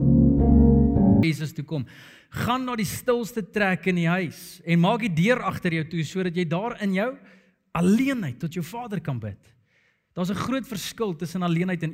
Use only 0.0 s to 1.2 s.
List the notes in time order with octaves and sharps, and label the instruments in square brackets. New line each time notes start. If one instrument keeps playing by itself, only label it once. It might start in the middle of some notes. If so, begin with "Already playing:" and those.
Already playing: [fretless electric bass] C#2 C#3 F3 A#3
C#2 C#3 F3 A#3
A2 G3 C#4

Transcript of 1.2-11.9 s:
Jesus toe kom, gaan na die stilste trek in die huis en maak die deur agter jou toe sodat jy daar in jou alleenheid tot jou Vader kan bid. Daar's 'n groot verskil tussen alleenheid en